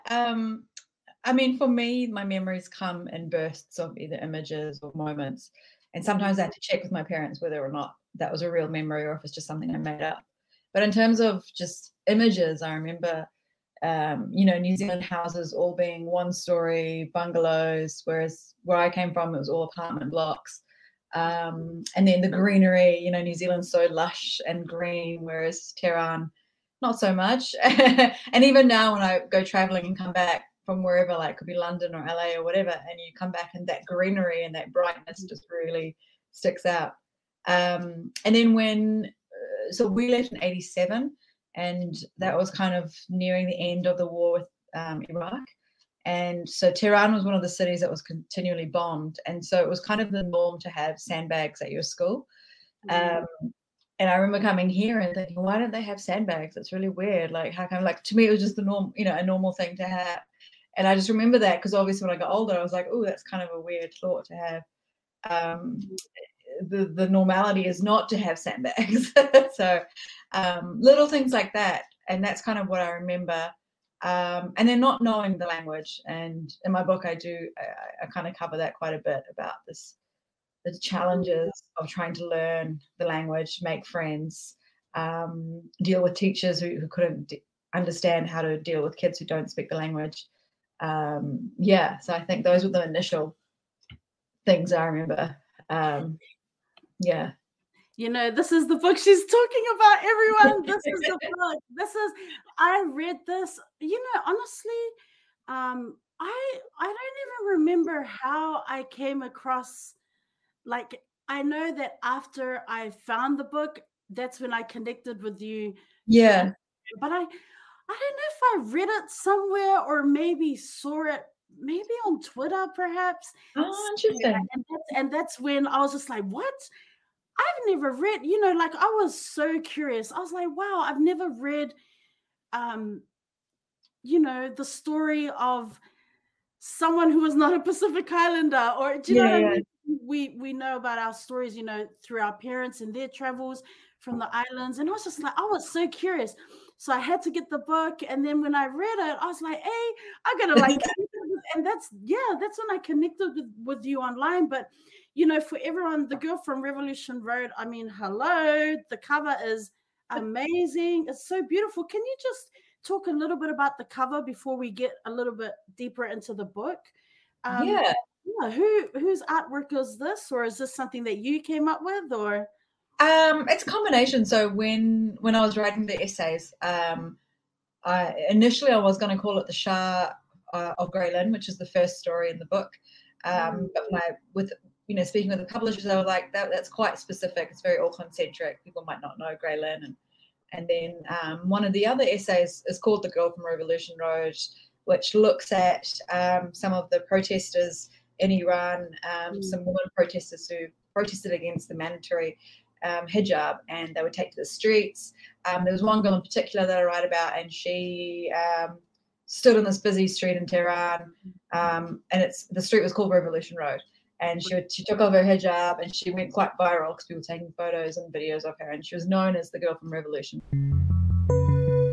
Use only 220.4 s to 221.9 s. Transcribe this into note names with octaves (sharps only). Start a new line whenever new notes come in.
C#3
F2
F2
F2
C#3 B4
C#3
C#3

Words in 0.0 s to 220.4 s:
Um, I mean, for me, my memories come in bursts of either images or moments. And sometimes I have to check with my parents whether or not that was a real memory or if it's just something I made up. But in terms of just images, I remember, um, you know, New Zealand houses all being one story bungalows, whereas where I came from, it was all apartment blocks. Um, and then the greenery, you know, New Zealand's so lush and green, whereas Tehran, not so much. and even now, when I go traveling and come back from wherever, like it could be London or LA or whatever, and you come back and that greenery and that brightness just really sticks out. Um, and then when, uh, so we left in 87, and that was kind of nearing the end of the war with um, Iraq. And so Tehran was one of the cities that was continually bombed. And so it was kind of the norm to have sandbags at your school. Mm-hmm. Um, and I remember coming here and thinking, why don't they have sandbags? It's really weird. Like, how come, like, to me, it was just the norm, you know, a normal thing to have. And I just remember that because obviously when I got older, I was like, oh, that's kind of a weird thought to have. Um, the, the normality is not to have sandbags. so um, little things like that. And that's kind of what I remember um, and then not knowing the language. And in my book, I do I, I kind of cover that quite a bit about this the challenges of trying to learn the language, make friends, um, deal with teachers who, who couldn't d- understand how to deal with kids who don't speak the language. Um, yeah, so I think those were the initial things I remember. Um, yeah. You know, this is the book she's talking about, everyone. This is the book. This is, I read this, you know, honestly, um, I I don't even remember how I came across like I know that after I found the book, that's when I connected with you. Yeah. But I I don't know if I read it somewhere or maybe saw it maybe on Twitter perhaps. Oh, interesting. And that's, and that's when I was just like, what? I've never read, you know, like I was so curious. I was like, wow, I've never read um you know the story of someone who was not a Pacific Islander, or do you yeah, know what I mean? We we know about our stories, you know, through our parents and their travels from the islands, and I was just like, I was so curious. So I had to get the book, and then when I read it, I was like, "Hey, I gotta like," and that's yeah, that's when I connected with, with you online. But you know, for everyone, the girl from Revolution Road, I mean, hello, the cover is amazing. It's so beautiful. Can you just talk a little bit about the cover before we get a little bit deeper into the book? Um, yeah. Yeah. Who whose artwork is this, or is this something that you came up with, or? Um, it's a combination. So when when I was writing the essays, um, I, initially I was going to call it the Shah uh, of Grey Lynn, which is the first story in the book. Um, mm. But I, with you know speaking with the publishers, I was like, that, that's quite specific. It's very Auckland centric. People might not know Grey Lynn, and and then um, one of the other essays is called The Girl from Revolution Road, which looks at um, some of the protesters in Iran, um, mm. some women protesters who protested against the mandatory um, hijab and they would take to the streets. Um, there was one girl in particular that I write about, and she um, stood on this busy street in Tehran, and it's the street was called Revolution Road. And she she took off her hijab and she went quite viral because people were taking photos and videos of her and she was known as the girl from Revolution